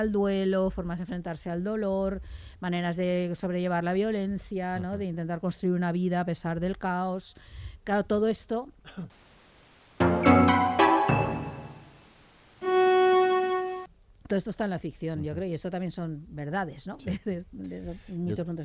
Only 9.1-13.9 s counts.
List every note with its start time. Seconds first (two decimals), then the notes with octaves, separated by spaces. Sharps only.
10.00 F2 A#2 F3
10.23 F#2 B3 C#4 E6 C7 C#7
10.48 F#5 G5 B5 C6
10.79 E4 G4 C#5 G#5 A5 B5
11.08 A1 D#2 C#3 E7
12.65 F#4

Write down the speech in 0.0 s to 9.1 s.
al duelo, formas de enfrentarse al dolor, maneras de sobrellevar la violencia, ¿no? de intentar construir una vida a pesar del caos. Claro, todo esto